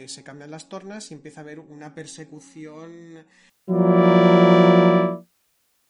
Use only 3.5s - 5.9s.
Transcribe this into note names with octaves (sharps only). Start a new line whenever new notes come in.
F3 F#3 A#3 E4 D5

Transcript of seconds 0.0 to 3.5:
eh, se cambian las tornas y empieza a haber una persecución